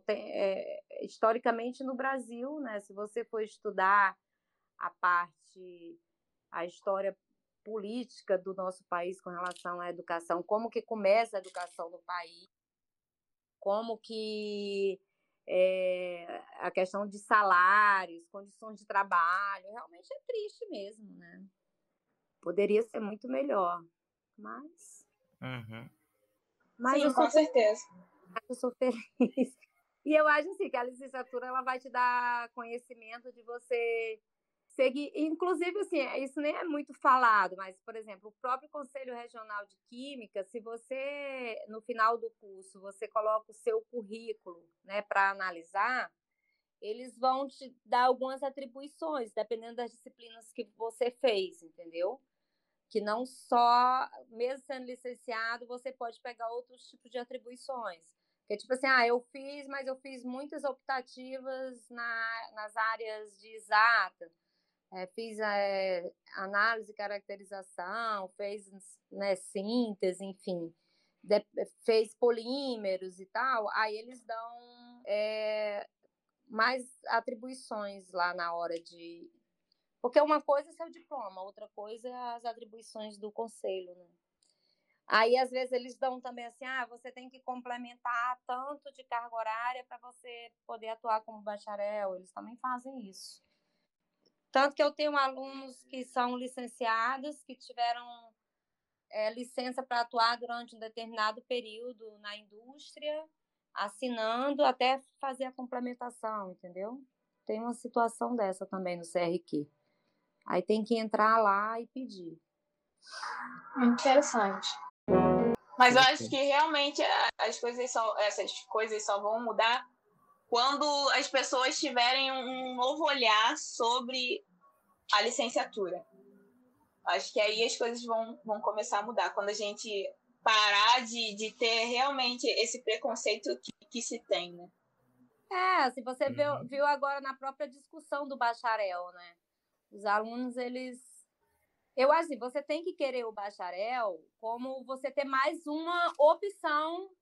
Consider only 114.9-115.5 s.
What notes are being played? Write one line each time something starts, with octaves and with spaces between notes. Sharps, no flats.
E2 B2 F#3 G#3
A#3